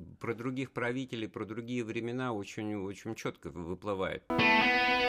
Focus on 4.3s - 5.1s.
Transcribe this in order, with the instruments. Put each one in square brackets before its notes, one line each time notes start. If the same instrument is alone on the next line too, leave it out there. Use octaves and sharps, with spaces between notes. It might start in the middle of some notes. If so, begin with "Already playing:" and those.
Already playing: [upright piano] B3 E4
[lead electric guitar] A3
B3